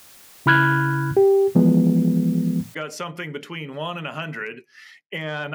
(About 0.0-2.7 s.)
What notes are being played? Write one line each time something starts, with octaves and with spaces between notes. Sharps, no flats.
C#3 E4 B5 F6 F#6 G#6
G4
E3 F3 G#3 B3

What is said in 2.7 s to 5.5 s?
got something between one and a hundred, and